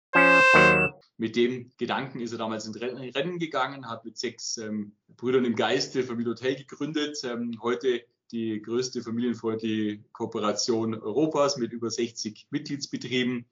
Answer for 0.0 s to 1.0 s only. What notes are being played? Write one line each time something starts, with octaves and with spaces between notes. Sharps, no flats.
F3 C#4 C5 E7
D#2 D#3 F#3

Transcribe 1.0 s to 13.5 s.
Mit dem Gedanken ist er damals in Rennen gegangen, hat mit sechs ähm, Brüdern im Geiste Familie Hotel gegründet. Ähm, heute die größte familienfreundliche Kooperation Europas mit über 60 Mitgliedsbetrieben.